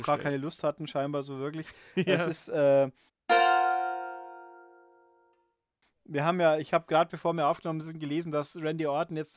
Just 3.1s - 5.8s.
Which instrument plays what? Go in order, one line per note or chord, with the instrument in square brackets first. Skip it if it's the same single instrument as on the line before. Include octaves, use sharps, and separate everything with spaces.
[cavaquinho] F4 A#4 C5 F#5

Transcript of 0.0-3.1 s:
gar keine Lust hatten, scheinbar so wirklich. ja. Das ist, äh,